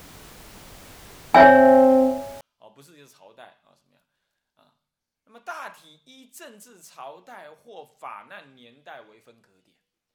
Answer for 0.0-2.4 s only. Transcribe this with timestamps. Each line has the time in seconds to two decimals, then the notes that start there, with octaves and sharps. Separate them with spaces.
1.34 C4 C#5 E5 G#5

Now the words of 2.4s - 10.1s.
哦，不是，就是朝代啊，什么样啊？那么大体依政治朝代或法难年代为分隔点。